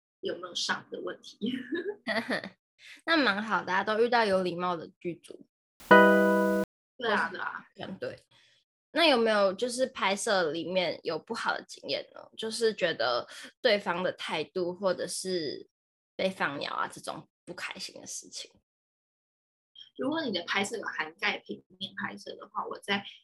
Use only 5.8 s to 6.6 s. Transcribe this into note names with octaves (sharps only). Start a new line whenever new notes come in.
G3 E4 B4 D#5 B5 F#6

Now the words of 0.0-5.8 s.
有没有上的问题。那蛮好的，大家都遇到有礼貌的剧组。